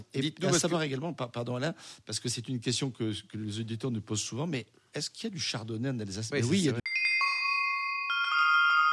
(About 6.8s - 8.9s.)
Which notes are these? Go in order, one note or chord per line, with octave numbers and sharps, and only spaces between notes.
C7
D#7
C7
C#6
F6
F6
D#6
F6
F6
D#6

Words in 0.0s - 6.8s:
dites-nous à savoir également, par- pardon Alain, parce que c'est une question que, que les auditeurs nous posent souvent, mais est-ce qu'il y a du chardonnay en Alsace Oui, Mais c'est- Oui, il y a vrai.